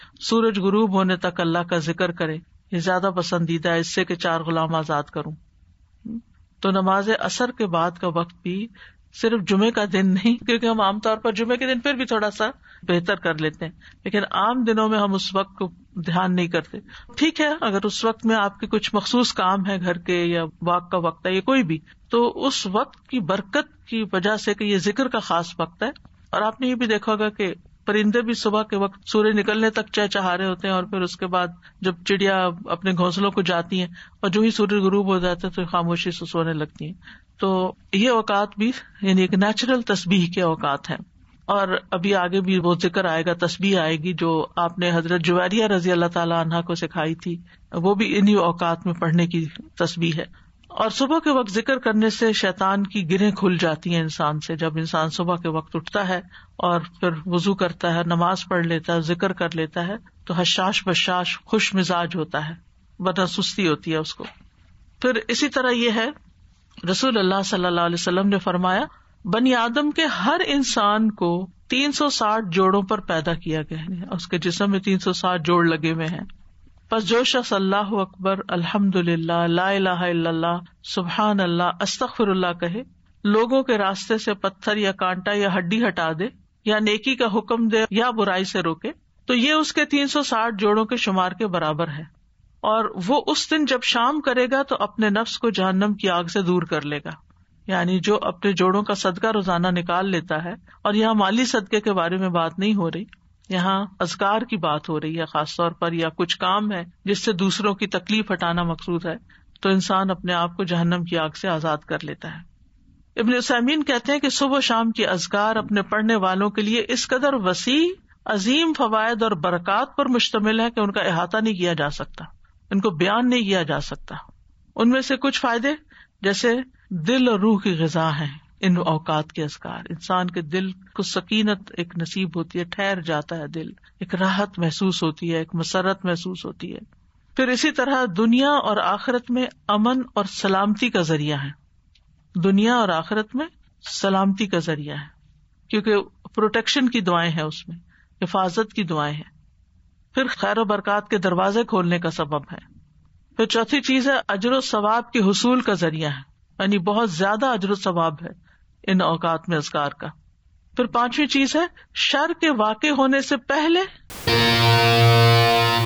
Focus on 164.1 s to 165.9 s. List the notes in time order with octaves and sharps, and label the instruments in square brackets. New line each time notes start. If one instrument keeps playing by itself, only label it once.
[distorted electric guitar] F4 A#4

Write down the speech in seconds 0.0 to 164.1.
سورج غروب ہونے تک اللہ کا ذکر کرے۔ یہ زیادہ پسندیدہ ہے، اس سے کہ چار غلام آزاد کروں۔ تو نماز اثر کے بعد کا وقت بھی صرف جمعے کا دن نہیں، کیونکہ ہم عام طور پر جمعے کے دن پھر بھی تھوڑا سا بہتر کر لیتے ہیں۔ لیکن عام دنوں میں ہم اس وقت کو دھیان نہیں کرتے۔ ٹھیک ہے، اگر اس وقت میں آپ کے کچھ مخصوص کام ہے گھر کے یا واک کا وقت ہے یا کوئی بھی، تو اس وقت کی برکت کی وجہ سے کہ یہ ذکر کا خاص وقت ہے۔ اور آپ نے یہ بھی دیکھا ہوگا کہ پرندے بھی صبح کے وقت سورج نکلنے تک چہ چہارے ہوتے ہیں اور پھر اس کے بعد جب چڑیا اپنے گھونسلوں کو جاتی ہیں اور جو ہی سورج غروب ہو جاتا ہے تو خاموشی سے سونے لگتی ہیں۔ تو یہ اوقات بھی یعنی ایک نیچرل تصبیح کے اوقات ہیں۔ اور ابھی آگے بھی وہ ذکر آئے گا تصبیح آئے گی جو آپ نے حضرت جویریہ رضی اللہ تعالیٰ عنہا کو سکھائی تھی۔ وہ بھی انہیں اوقات میں پڑھنے کی تصبیح ہے۔ اور صبح کے وقت ذکر کرنے سے شیطان کی گرہیں کھل جاتی ہیں انسان سے۔ جب انسان صبح کے وقت اٹھتا ہے اور پھر وزو کرتا ہے، نماز پڑھ لیتا ہے، ذکر کر لیتا ہے، تو حشاش بشاش، خوش مزاج ہوتا ہے ورنہ سستی ہوتی ہے اس کو۔ پھر اسی طرح یہ ہے، رسول اللہ صلی اللہ علیہ وسلم نے فرمایا، بنی آدم کے ہر انسان کو تین سو ساٹھ جوڑوں پر پیدا کیا گیا ہے اس کے جسم میں تین سو ساٹھ جوڑ لگے ہوئے ہیں۔ بس جو شخص اللہ اکبر الحمد للہ اللہ اللہ، سبحان اللہ استخر اللہ کہے، لوگوں کے راستے سے پتھر یا کانٹا یا ہڈی ہٹا دے، یا نیکی کا حکم دے یا برائی سے روکے، تو یہ اس کے تین سو ساٹھ جوڑوں کے شمار کے برابر ہے۔ اور وہ اس دن جب شام کرے گا تو اپنے نفس کو جہنم کی آگ سے دور کر لے گا۔ یعنی جو اپنے جوڑوں کا صدقہ روزانہ نکال لیتا ہے، اور یہاں مالی صدقے کے بارے میں بات نہیں ہو رہی یہاں ازکار کی بات ہو رہی ہے خاص طور پر، یا کچھ کام ہے جس سے دوسروں کی تکلیف ہٹانا مقصود ہے، تو انسان اپنے آپ کو جہنم کی آگ سے آزاد کر لیتا ہے۔ ابن سامین کہتے ہیں کہ صبح شام کی ازکار اپنے پڑھنے والوں کے لیے اس قدر وسیع، عظیم فوائد اور برکات پر مشتمل ہے کہ ان کا احاطہ نہیں کیا جا سکتا، ان کو بیان نہیں کیا جا سکتا۔ ان میں سے کچھ فائدے، جیسے دل اور روح کی غذا ہے ان اوقات کے ازکار انسان کے دل کو سکینت ایک نصیب ہوتی ہے، ٹھہر جاتا ہے دل۔ ایک راحت محسوس ہوتی ہے، ایک مسرت محسوس ہوتی ہے۔ پھر اسی طرح دنیا اور آخرت میں امن اور سلامتی کا ذریعہ ہے۔ دنیا اور آخرت میں سلامتی کا ذریعہ ہے۔ کیونکہ پروٹیکشن کی دعائیں ہیں اس میں، حفاظت کی دعائیں ہیں۔ پھر خیر و برکات کے دروازے کھولنے کا سبب ہے۔ پھر چوتھی چیز ہے، اجر و ثواب کے حصول کا ذریعہ ہے۔ یعنی بہت زیادہ اجر و ثواب ہے۔ ان اوقات میں ازگار کا۔ پھر پانچویں چیز ہے، شر کے واقع ہونے سے پہلے